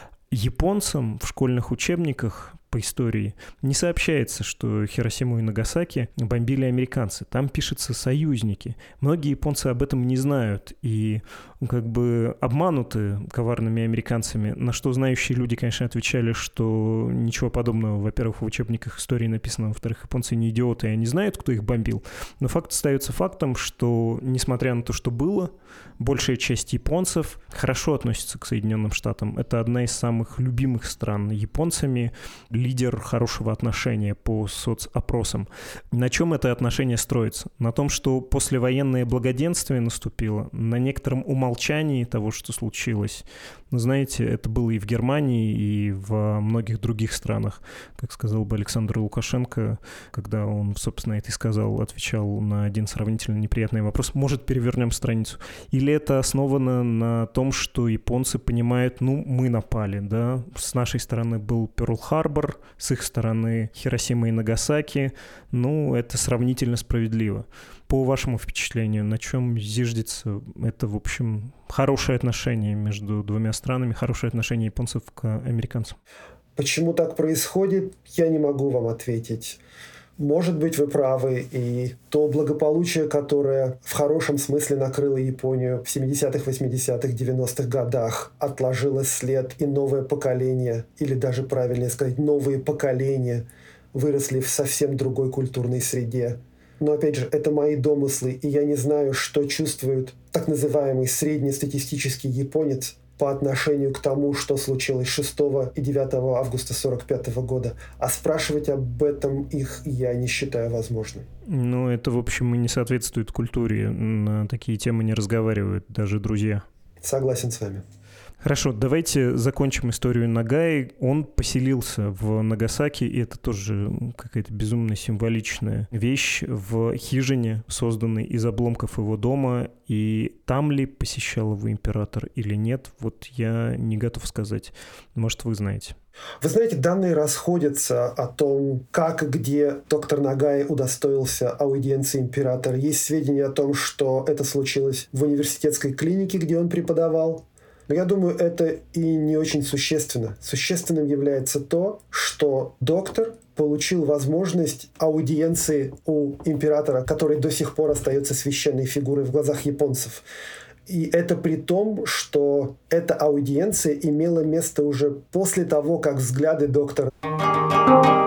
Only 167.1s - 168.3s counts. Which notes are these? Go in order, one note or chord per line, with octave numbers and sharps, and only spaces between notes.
D#3
G3 A#3 D#4 G#4
D#3
G3 A#3 D#4 G#4
D#3 C4
G3 A#3 D#4 G#4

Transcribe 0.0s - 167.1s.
Японцам в школьных учебниках по истории, не сообщается, что Хиросиму и Нагасаки бомбили американцы. Там пишется «союзники». Многие японцы об этом не знают и как бы обмануты коварными американцами, на что знающие люди, конечно, отвечали, что ничего подобного, во-первых, в учебниках истории написано, во-вторых, японцы не идиоты, и они знают, кто их бомбил. Но факт остается фактом, что, несмотря на то, что было, большая часть японцев хорошо относится к Соединенным Штатам. Это одна из самых любимых стран японцами лидер хорошего отношения по соцопросам. На чем это отношение строится? На том, что послевоенное благоденствие наступило, на некотором умолчании того, что случилось. Но знаете, это было и в Германии, и во многих других странах. Как сказал бы Александр Лукашенко, когда он, собственно, это и сказал, отвечал на один сравнительно неприятный вопрос. Может, перевернем страницу? Или это основано на том, что японцы понимают, ну, мы напали, да? С нашей стороны был Перл-Харбор, с их стороны Хиросима и Нагасаки, ну, это сравнительно справедливо. По вашему впечатлению, на чем зиждется это, в общем, хорошее отношение между двумя странами, хорошее отношение японцев к американцам? Почему так происходит, я не могу вам ответить. Может быть, вы правы, и то благополучие, которое в хорошем смысле накрыло Японию в 70-х, 80-х, 90-х годах, отложило след, и новое поколение, или даже правильнее сказать, новые поколения выросли в совсем другой культурной среде. Но опять же, это мои домыслы, и я не знаю, что чувствует так называемый среднестатистический японец, по отношению к тому, что случилось 6 и 9 августа 1945 года. А спрашивать об этом их я не считаю возможным. Ну, это, в общем, и не соответствует культуре. На такие темы не разговаривают даже друзья. Согласен с вами. Хорошо, давайте закончим историю Нагай. Он поселился в Нагасаки, и это тоже какая-то безумно символичная вещь в хижине, созданной из обломков его дома. И там ли посещал его император или нет, вот я не готов сказать. Может, вы знаете. Вы знаете, данные расходятся о том, как и где доктор Нагай удостоился аудиенции императора. Есть сведения о том, что это случилось в университетской клинике, где он преподавал. Но я думаю, это и не очень существенно. Существенным является то, что доктор получил возможность аудиенции у императора, который до сих пор остается священной фигурой в глазах японцев. И это при том, что эта аудиенция имела место уже после того, как взгляды доктора